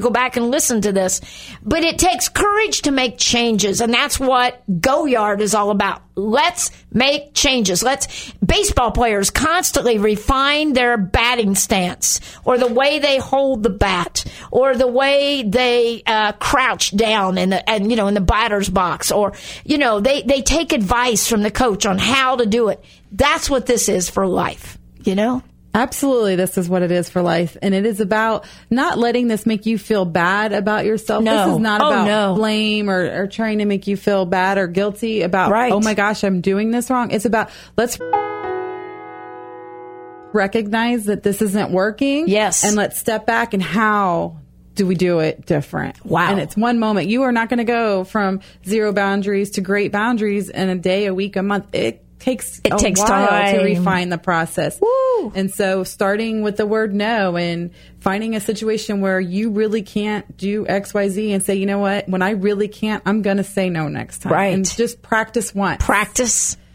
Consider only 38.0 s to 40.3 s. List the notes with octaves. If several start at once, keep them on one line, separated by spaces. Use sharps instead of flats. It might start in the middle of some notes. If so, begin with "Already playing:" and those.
Already playing: A2 E3 B4
G#4
F#4